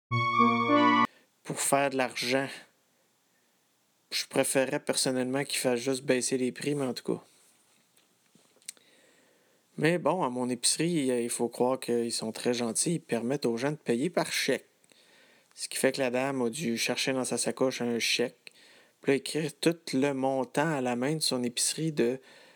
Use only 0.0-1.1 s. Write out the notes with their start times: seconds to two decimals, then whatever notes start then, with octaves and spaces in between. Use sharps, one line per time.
0.11 A#2 C#6
0.32 D6
0.39 A#3
0.68 D4
0.75 B5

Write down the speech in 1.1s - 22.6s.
pour faire de l'argent. Je préférerais personnellement qu'il fasse juste baisser les prix, mais en tout cas. Mais bon, à mon épicerie, il faut croire qu'ils sont très gentils. Ils permettent aux gens de payer par chèque. Ce qui fait que la dame a dû chercher dans sa sacoche un chèque. Puis écrire tout le montant à la main de son épicerie de